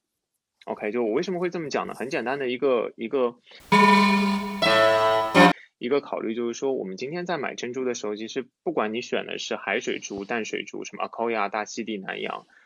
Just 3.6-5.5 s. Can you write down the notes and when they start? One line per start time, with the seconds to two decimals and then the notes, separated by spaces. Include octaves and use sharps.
3.72 G3
4.62 A2 E5
5.34 F#2 F3 G3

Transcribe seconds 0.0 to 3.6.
OK，就我为什么会这么讲呢？很简单的一个一个